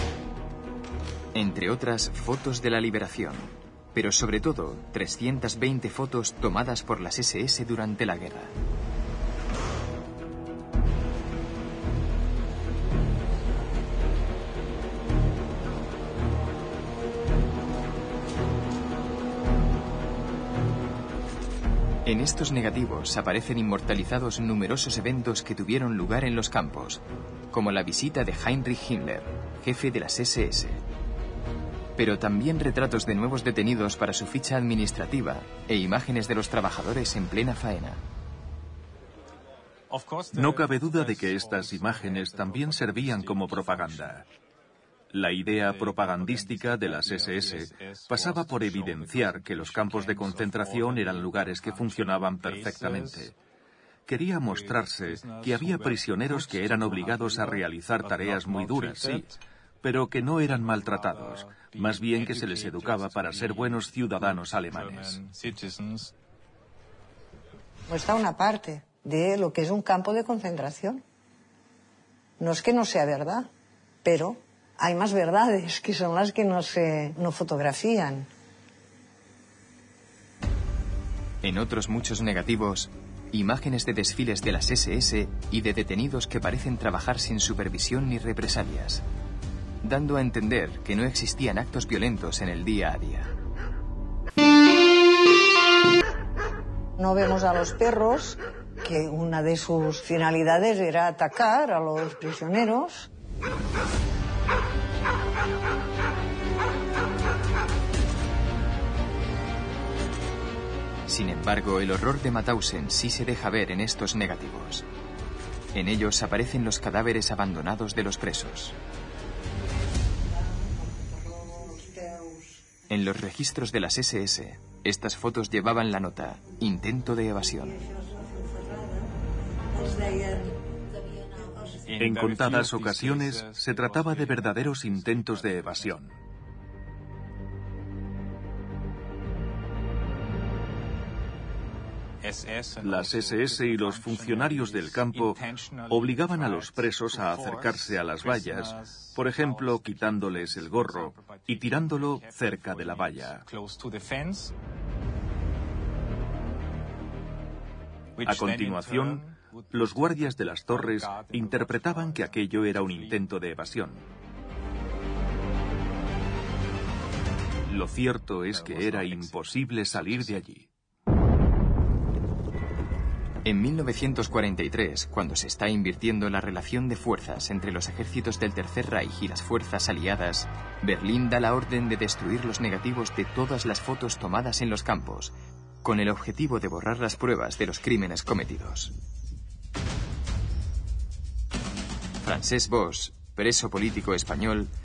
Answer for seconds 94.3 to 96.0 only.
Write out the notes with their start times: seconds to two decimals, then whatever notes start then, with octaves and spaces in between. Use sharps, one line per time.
94.38 D4
94.67 F4
95.26 G4
95.55 F4
95.84 F4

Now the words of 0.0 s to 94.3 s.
Entre otras, fotos de la liberación, pero sobre todo 320 fotos tomadas por las SS durante la guerra. En estos negativos aparecen inmortalizados numerosos eventos que tuvieron lugar en los campos, como la visita de Heinrich Himmler, jefe de las SS. pero también retratos de nuevos detenidos para su ficha administrativa e imágenes de los trabajadores en plena faena. No cabe duda de que estas imágenes también servían como propaganda. La idea propagandística de las SS pasaba por evidenciar que los campos de concentración eran lugares que funcionaban perfectamente. Quería mostrarse que había prisioneros que eran obligados a realizar tareas muy duras, sí, pero que no eran maltratados, más bien que se les educaba para ser buenos ciudadanos alemanes. Está una parte de lo que es un campo de concentración. No es que no sea verdad, pero hay más verdades que son las que no se no fotografían. En otros muchos negativos, imágenes de desfiles de las SS y de detenidos que parecen trabajar sin supervisión ni represalias, dando a entender que no existían actos violentos en el día a día.